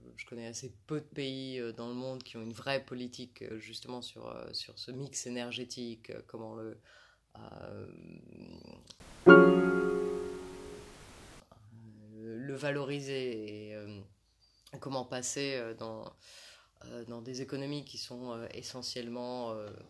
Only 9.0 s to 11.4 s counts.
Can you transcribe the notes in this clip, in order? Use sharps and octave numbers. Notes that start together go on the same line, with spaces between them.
F3 F#3 C#4 G#4 C#6 F6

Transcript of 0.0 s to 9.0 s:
Je connais assez peu de pays dans le monde qui ont une vraie politique justement sur, sur ce mix énergétique, comment le, euh,